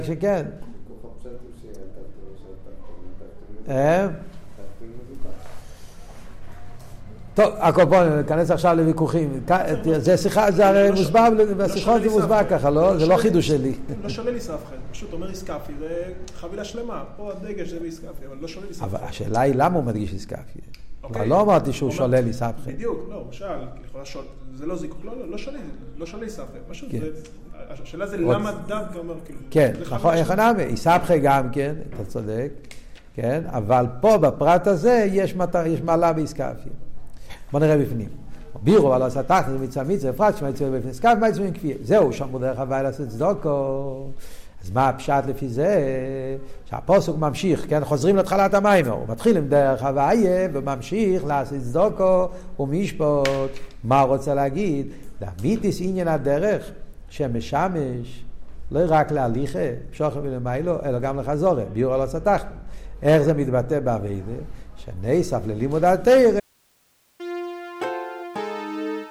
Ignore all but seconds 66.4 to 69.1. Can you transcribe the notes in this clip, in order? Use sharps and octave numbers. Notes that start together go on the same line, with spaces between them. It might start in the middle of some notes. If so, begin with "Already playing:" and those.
F4
F#4 A4 C5
G#3 D#4 A4